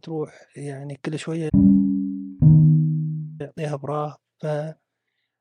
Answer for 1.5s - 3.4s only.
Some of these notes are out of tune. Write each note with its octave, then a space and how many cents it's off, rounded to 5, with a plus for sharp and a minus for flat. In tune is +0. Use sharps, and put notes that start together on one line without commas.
G3 +5 C#4 +15
D#3 +0 B3 -5